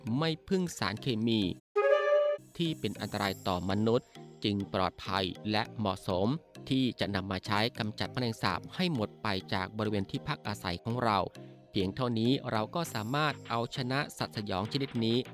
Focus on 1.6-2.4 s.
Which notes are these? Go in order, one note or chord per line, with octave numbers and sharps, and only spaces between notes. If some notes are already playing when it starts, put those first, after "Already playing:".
G#4
C#5
D5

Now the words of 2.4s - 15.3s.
ที่เป็นอันตรายต่อมนุษย์จึงปลอดภัยและเหมาะสมที่จะนำมาใช้กำจัดแมลงสาบให้หมดไปจากบริเวณที่พักอาศัยของเราพียงเท่านี้เราก็สามารถเอาชนะสัตว์สยองชนิดนี้